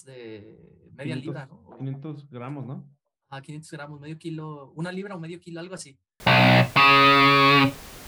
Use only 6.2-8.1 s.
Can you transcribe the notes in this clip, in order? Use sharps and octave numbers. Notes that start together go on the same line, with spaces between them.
B1
C#3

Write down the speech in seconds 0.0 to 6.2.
De media libra, ¿no? 500 gramos, ¿no? Ajá, 500 gramos, medio kilo, una libra o medio kilo, algo así.